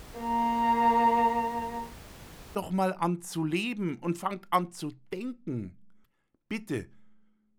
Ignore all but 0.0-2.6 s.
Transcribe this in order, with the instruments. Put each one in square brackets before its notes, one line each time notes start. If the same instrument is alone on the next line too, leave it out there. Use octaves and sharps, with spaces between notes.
[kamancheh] A#3 A#5